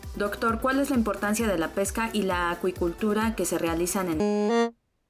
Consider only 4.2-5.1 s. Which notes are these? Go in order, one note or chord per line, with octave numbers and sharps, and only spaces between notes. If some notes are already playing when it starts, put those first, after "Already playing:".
Already playing: G#3
A#3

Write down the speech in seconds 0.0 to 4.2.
Doctor, ¿cuál es la importancia de la pesca y la acuicultura que se realizan en